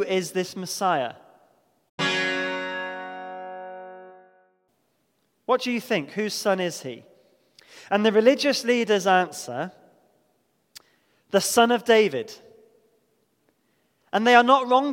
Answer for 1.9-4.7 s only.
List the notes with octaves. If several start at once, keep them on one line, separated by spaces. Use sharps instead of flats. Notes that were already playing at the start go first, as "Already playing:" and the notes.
F#3 A#3 C#4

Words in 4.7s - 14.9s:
What do you think? Whose son is he? And the religious leaders answer, The son of David. And they are not wrong